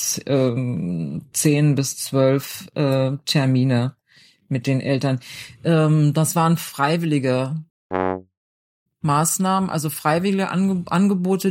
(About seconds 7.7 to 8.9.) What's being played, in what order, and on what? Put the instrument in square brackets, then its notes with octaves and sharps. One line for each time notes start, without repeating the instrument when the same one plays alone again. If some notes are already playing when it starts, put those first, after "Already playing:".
[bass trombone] F#2